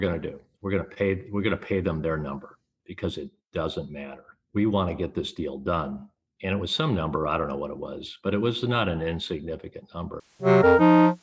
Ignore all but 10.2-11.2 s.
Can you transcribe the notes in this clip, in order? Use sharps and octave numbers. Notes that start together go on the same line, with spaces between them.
C3 F#3
F2 A#4
F3 D#4